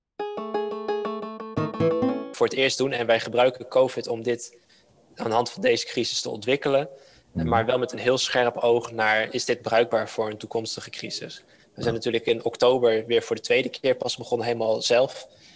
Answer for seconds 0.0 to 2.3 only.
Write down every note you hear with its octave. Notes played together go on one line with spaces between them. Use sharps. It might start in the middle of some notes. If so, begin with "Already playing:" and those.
G#4
A3
G#4
A3
G#4
A3
A3
A3
D#3 A3
A3
E3
A3
C4
C#4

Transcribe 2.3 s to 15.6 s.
voor het eerst doen en wij gebruiken COVID om dit aan de hand van deze crisis te ontwikkelen. Mhm. Maar wel met een heel scherp oog naar, is dit bruikbaar voor een toekomstige crisis? We zijn natuurlijk in oktober weer voor de tweede keer pas begonnen, helemaal zelf.